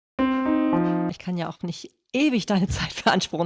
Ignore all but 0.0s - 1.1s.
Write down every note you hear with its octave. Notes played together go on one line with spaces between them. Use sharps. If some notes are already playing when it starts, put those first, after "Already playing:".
C4
D#4
F3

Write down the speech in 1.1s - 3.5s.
Ich kann ja auch nicht ewig deine Zeit beanspruchen.